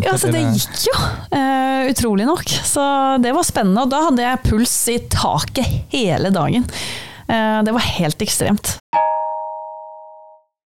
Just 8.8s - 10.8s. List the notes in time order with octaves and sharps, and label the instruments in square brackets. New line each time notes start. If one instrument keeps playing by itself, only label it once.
[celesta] D#5 G#5 A#5